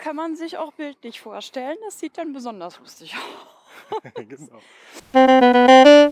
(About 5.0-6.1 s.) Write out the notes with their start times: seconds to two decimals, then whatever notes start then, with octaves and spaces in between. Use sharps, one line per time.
5.15 C4
5.27 C4
5.41 B3
5.54 B3
5.68 C4
5.84 D4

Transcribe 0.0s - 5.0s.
kann man sich auch bildlich vorstellen. Das sieht dann besonders lustig aus. genau.